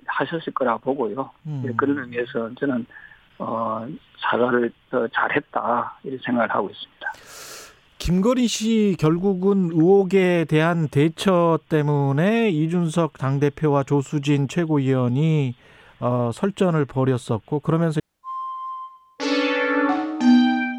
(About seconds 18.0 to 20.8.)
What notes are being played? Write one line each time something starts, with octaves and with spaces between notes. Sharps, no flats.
C6
C#4 D4 A4 B4
D#4 F#5
B3 G5